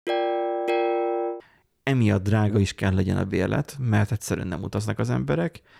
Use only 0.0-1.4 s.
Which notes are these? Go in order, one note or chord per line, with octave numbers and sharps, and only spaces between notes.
F4 A#4 D5 G5
F4 A#4 D5 G5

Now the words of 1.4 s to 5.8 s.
emiatt drága is kell legyen a bérlet, mert egyszerűen nem utaznak az emberek,